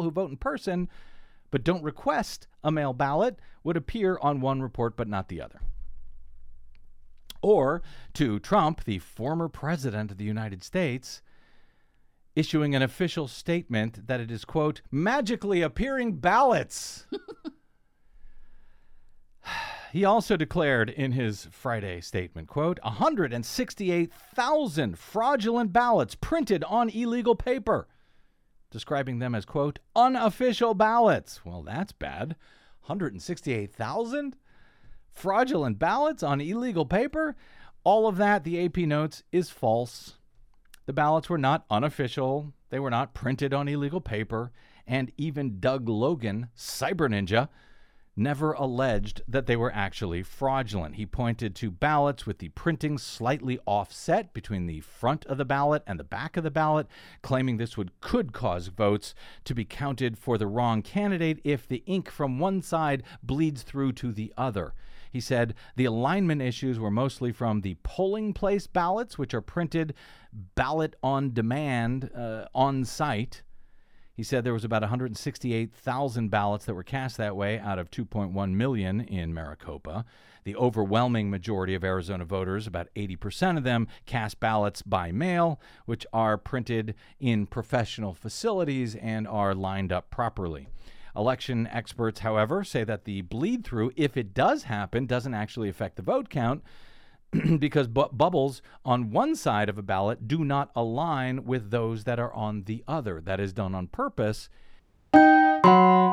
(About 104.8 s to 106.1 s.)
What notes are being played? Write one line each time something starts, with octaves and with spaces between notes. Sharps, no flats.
D#4 G5 G6
F#3 F#5 B5 C6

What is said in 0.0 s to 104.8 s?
who vote in person but don't request a mail ballot would appear on one report but not the other. Or to Trump, the former president of the United States, issuing an official statement that it is, quote, magically appearing ballots. he also declared in his Friday statement, quote, 168,000 fraudulent ballots printed on illegal paper, describing them as, quote, unofficial ballots. Well, that's bad. 168,000 fraudulent ballots on illegal paper. All of that, the AP notes, is false. The ballots were not unofficial, they were not printed on illegal paper, and even Doug Logan, Cyber Ninja, never alleged that they were actually fraudulent. He pointed to ballots with the printing slightly offset between the front of the ballot and the back of the ballot, claiming this would could cause votes to be counted for the wrong candidate if the ink from one side bleeds through to the other. He said the alignment issues were mostly from the polling place ballots, which are printed ballot on demand uh, on site he said there was about 168,000 ballots that were cast that way out of 2.1 million in Maricopa. The overwhelming majority of Arizona voters, about 80% of them, cast ballots by mail, which are printed in professional facilities and are lined up properly. Election experts, however, say that the bleed through, if it does happen, doesn't actually affect the vote count because bu- bubbles on one side of a ballot do not align with those that are on the other. That is done on purpose